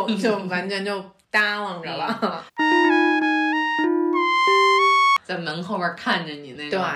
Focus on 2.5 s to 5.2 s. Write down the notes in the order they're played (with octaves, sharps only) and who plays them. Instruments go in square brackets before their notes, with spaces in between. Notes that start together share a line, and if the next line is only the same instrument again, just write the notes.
[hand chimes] D#4 [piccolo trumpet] A#5
[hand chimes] F4
D#4
[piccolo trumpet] G#5
[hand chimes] D#4 [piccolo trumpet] G#5
[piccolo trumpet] A#5
[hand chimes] D#4
F4
[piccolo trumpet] C6
[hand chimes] G4
[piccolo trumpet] C#6